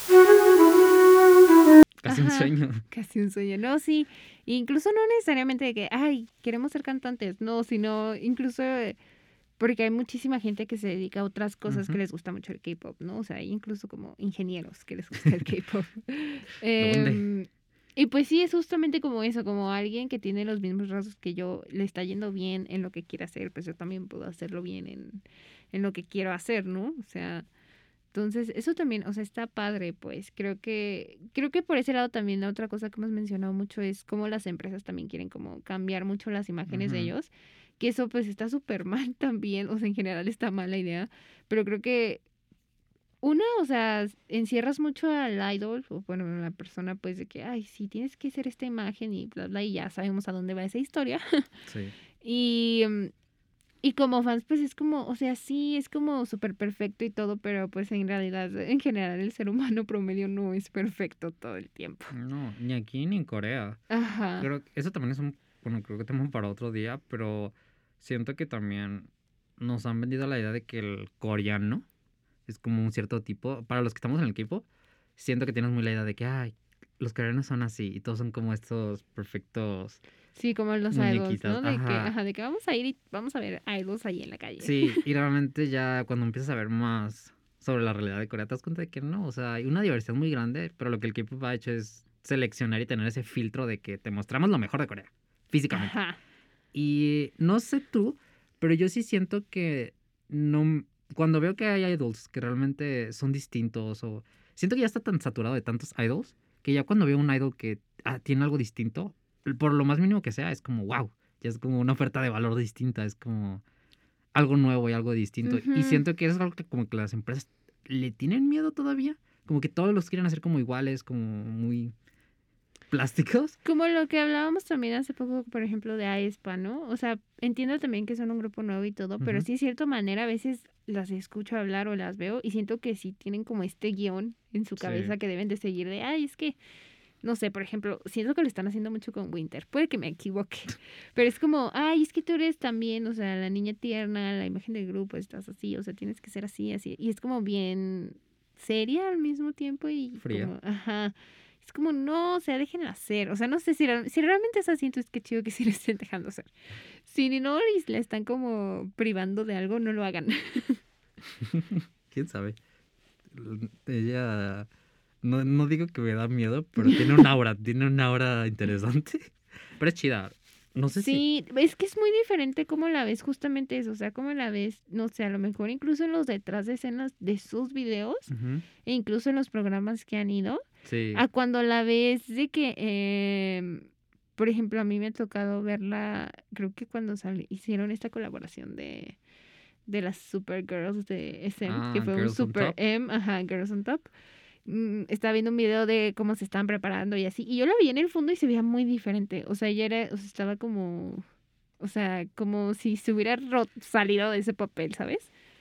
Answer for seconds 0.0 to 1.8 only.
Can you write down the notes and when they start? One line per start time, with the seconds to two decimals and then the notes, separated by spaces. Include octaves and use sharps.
0.09 F#4
0.26 G#4
0.43 F#4
0.57 E4
0.71 F#4
1.47 E4
1.64 D#4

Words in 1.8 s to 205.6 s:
casi un sueño. Casi un sueño. No, sí. Incluso no necesariamente de que, ay, queremos ser cantantes. No, sino incluso eh, porque hay muchísima gente que se dedica a otras cosas que les gusta mucho el K-pop, ¿no? O sea, hay incluso como ingenieros que les gusta el K-pop. Em, y pues sí, es justamente como eso, como alguien que tiene los mismos rasgos que yo, le está yendo bien en lo que quiere hacer, pues yo también puedo hacerlo bien en, en lo que quiero hacer, ¿no? O sea, entonces, eso también, o sea, está padre, pues. Creo que, creo que por ese lado también la otra cosa que hemos mencionado mucho es cómo las empresas también quieren como cambiar mucho las imágenes de ellos. Que eso pues está súper mal también, o sea, en general está mal la idea. Pero creo que una, o sea, encierras mucho al idol, o bueno, a la persona, pues de que, ay, sí, tienes que hacer esta imagen y bla, bla, y ya sabemos a dónde va esa historia. Sí. Y, mm, y como fans, pues es como, o sea, sí, es como súper perfecto y todo, pero pues en realidad, en general, el ser humano promedio no es perfecto todo el tiempo. No, ni aquí ni en Corea. Ajá. Creo que eso también es un, bueno, creo que tema para otro día, pero siento que también nos han vendido la idea de que el coreano es como un cierto tipo, para los que estamos en el equipo, siento que tienes muy la idea de que, ay, los coreanos son así y todos son como estos perfectos. Sí, como los idols, ¿no? De que, ajá. ajá, de que vamos a ir y vamos a ver idols ahí en la calle. Sí, y realmente ya cuando empiezas a ver más sobre la realidad de Corea, te das cuenta de que no, o sea, hay una diversidad muy grande, pero lo que el K-pop ha hecho es seleccionar y tener ese filtro de que te mostramos lo mejor de Corea, físicamente. Ajá. Y no sé tú, pero yo sí siento que no. Cuando veo que hay idols que realmente son distintos o. Siento que ya está tan saturado de tantos idols que ya cuando veo un idol que ah, tiene algo distinto, por lo más mínimo que sea, es como wow. Ya es como una oferta de valor distinta, es como algo nuevo y algo distinto. Y siento que es algo que como que las empresas le tienen miedo todavía. Como que todos los quieren hacer como iguales, como muy plásticos. Como lo que hablábamos también hace poco, por ejemplo, de aespa, ¿no? O sea, entiendo también que son un grupo nuevo y todo, pero sí, de cierta manera, a veces las escucho hablar o las veo y siento que sí tienen como este guion en su Sí. cabeza que deben de seguir de, ay, es que, no sé, por ejemplo, siento que lo están haciendo mucho con Winter, puede que me equivoque, pero es como, ay, es que tú eres también, o sea, la niña tierna, la imagen del grupo, estás así, o sea, tienes que ser así, así, y es como bien seria al mismo tiempo y Fría. como, ajá. Es como, no, o sea, déjenla hacer. O sea, no sé si, si realmente es así, entonces qué chido que sí le estén dejando hacer. Si no les- la están como privando de algo, no lo hagan. ¿Quién sabe? Ella... No, no digo que me da miedo, pero tiene un aura, tiene una aura interesante. Pero es chida. No sé si... Sí, es que es muy diferente cómo la ves justamente eso, o sea, cómo la ves, no sé, a lo mejor incluso en los detrás de escenas de sus videos e incluso en los programas que han ido, Sí. a cuando la ves de que, eh, por ejemplo, a mí me ha tocado verla, creo que cuando sal- hicieron esta colaboración de, de las Supergirls de SM, Ah, que fue un Girls Super. M, ajá, Girls on Top. Mm, Estaba viendo un video de cómo se estaban preparando y así, y yo la vi en el fondo y se veía muy diferente, o sea, ella era, o sea, estaba como, o sea, como si se hubiera salido de ese papel, ¿sabes?